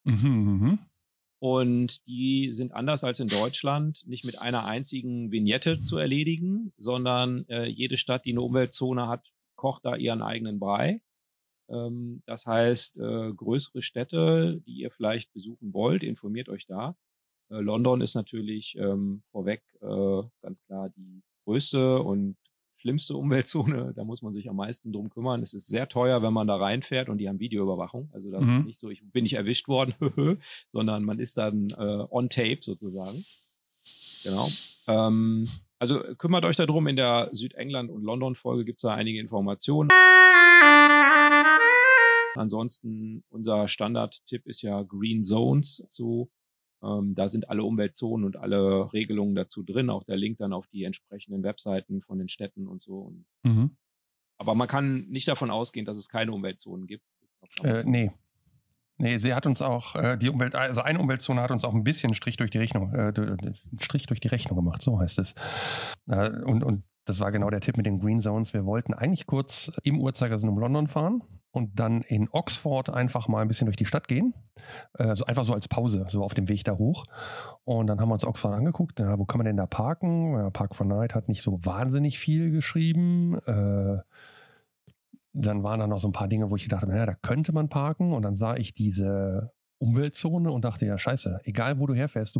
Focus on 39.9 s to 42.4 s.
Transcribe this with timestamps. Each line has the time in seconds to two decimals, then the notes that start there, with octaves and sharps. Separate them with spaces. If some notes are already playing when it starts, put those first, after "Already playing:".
Already playing: F#4
40.34 F4
40.62 D4
40.89 D4
41.02 C#4
41.10 D#4
41.15 D4
41.30 D4
41.44 D#4
41.59 A#4
41.71 B4
41.84 C5
41.98 A#4